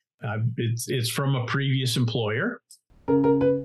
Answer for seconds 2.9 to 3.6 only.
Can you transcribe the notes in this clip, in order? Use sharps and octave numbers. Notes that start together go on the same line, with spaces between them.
C#3 A#4
C#3 A#4
B4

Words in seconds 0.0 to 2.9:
Uh, it's it's from a previous employer,